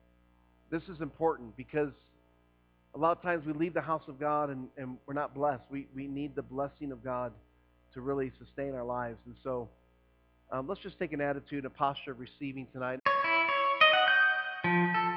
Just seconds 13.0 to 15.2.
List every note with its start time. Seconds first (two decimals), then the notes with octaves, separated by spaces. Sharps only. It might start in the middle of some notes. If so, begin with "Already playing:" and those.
13.06 C#5
13.24 E4
13.49 C#5
13.81 D#5
13.93 F#5
14.08 G6
14.64 F3
14.94 A4